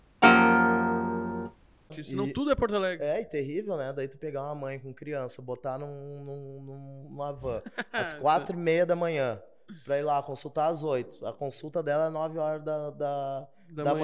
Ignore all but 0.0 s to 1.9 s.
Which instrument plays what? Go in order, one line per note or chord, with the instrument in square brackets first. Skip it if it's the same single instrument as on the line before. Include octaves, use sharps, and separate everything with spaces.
[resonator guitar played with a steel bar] F#2 F3 A#3 G4 F#5 A#5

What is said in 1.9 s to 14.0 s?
Porque senão E- tudo é Porto Alegre. É, e terrível, né? Daí tu pegar uma mãe com criança, botar num, num- numa van às quatro e meia da manhã, pra ir lá consultar às oito. A consulta dela é nove horas da, da, Da, da manhã.